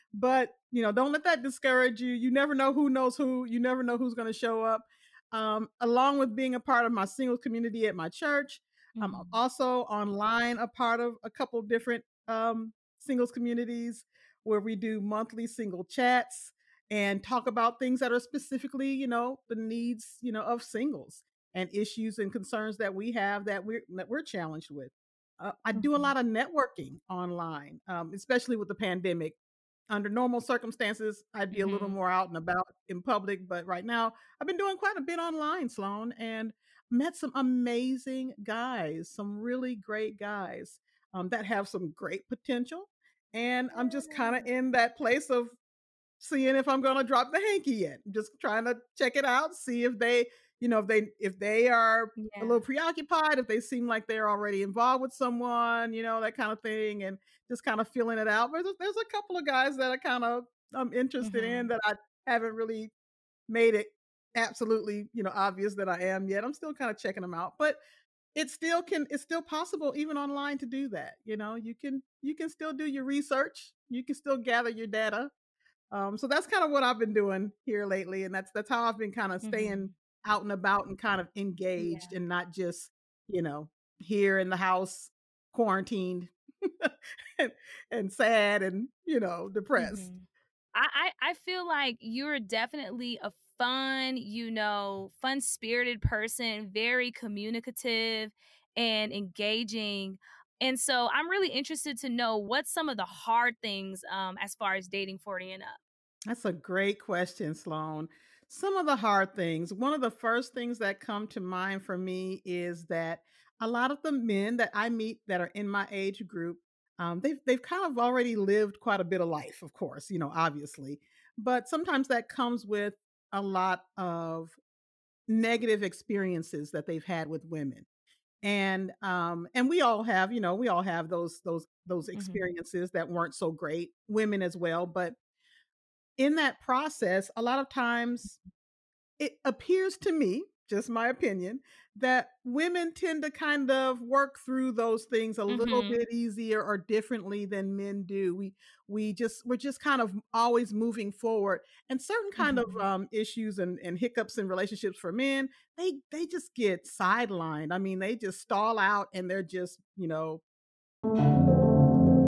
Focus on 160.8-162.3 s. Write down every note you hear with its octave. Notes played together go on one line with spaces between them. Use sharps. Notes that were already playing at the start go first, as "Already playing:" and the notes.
A3
D3
F2
C4
A3
D3
F2
C4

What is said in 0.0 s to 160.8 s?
But you know, don't let that discourage you. You never know who knows who. You never know who's going to show up. Um, along with being a part of my singles community at my church, mm-hmm. I'm also online a part of a couple different um, singles communities where we do monthly single chats and talk about things that are specifically, you know, the needs, you know, of singles and issues and concerns that we have that we're that we're challenged with. Uh, I do a mm-hmm. lot of networking online, um, especially with the pandemic. Under normal circumstances, I'd be mm-hmm. a little mm-hmm. more out and about in public, but right now I've been doing quite a bit online, Sloan, and met some amazing guys, some really great guys um, that have some great potential and I'm just kind of in that place of seeing if I'm going to drop the hanky yet. just trying to check it out, see if they, you know, if they if they are yeah. a little preoccupied, if they seem like they're already involved with someone, you know, that kind of thing, and just kind of feeling it out. But there's, there's a couple of guys that are kind of I'm interested mm-hmm. in that I haven't really made it absolutely, you know, obvious that I am yet. I'm still kind of checking them out, but it still can it's still possible even online to do that you know you can you can still do your research you can still gather your data um, so that's kind of what i've been doing here lately and that's that's how i've been kind of staying mm-hmm. out and about and kind of engaged yeah. and not just you know here in the house quarantined and, and, sad and you know depressed mm-hmm. I, I feel like you're definitely a fun, you know, fun spirited person, very communicative and engaging. And so I'm really interested to know what's some of the hard things um, as far as dating 40 and up. That's a great question, Sloan. Some of the hard things. One of the first things that come to mind for me is that a lot of the men that I meet that are in my age group, um, they've they've kind of already lived quite a bit of life, of course, you know, obviously. But sometimes that comes with a lot of negative experiences that they've had with women and um and we all have you know we all have those those those mm-hmm. experiences mm-hmm. that weren't so great women as well but in that process a lot of times it appears to me just my opinion, that women tend to kind of work through those things a mm-hmm. little bit easier or differently than men do. We we just we're just kind of always moving forward, and certain kind mm-hmm. of um, issues and, and hiccups in relationships for men, they they just get sidelined. I mean, they just stall out, and they're just you know